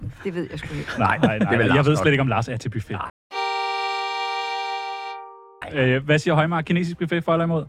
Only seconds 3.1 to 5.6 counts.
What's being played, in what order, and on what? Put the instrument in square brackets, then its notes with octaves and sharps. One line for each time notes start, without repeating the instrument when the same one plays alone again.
[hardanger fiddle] G4 A#4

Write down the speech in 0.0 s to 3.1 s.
det ved jeg sgu ikke. Nej, nej, nej. vel Jeg Lars ved nok. slet ikke, om Lars er til buffet.